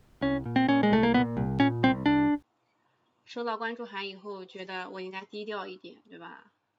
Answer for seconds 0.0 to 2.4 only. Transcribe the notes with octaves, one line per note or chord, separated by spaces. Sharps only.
C2 C#4
A#2
C4
A#2 C#4
G#3
C2 A3
A#3
A#2 B3
C2
A#2 C#4
C2 C4
C2 D4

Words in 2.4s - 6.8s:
收到关注函以后，觉得我应该低调一点，对吧？